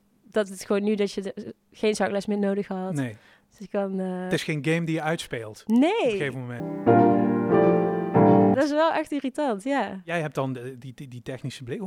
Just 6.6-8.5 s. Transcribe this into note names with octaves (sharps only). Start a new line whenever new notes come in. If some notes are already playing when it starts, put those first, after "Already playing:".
Already playing: E3 G3 D4
A#2 G3 D4 F4 A#4
F3 A3 E4 G4 D5
A2 E3 G3 A#3 D4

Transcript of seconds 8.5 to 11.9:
dat is wel echt irritant, ja. Jij hebt dan de- die, die, die technische blik.